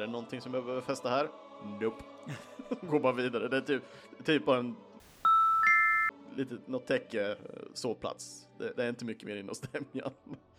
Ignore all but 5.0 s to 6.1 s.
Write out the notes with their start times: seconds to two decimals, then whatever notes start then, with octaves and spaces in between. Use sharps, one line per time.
5.25 E6
5.63 A6 C7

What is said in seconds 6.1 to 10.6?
lite, något täcke, eh, sovplats. Det, det är inte mycket mer in hos Demjan.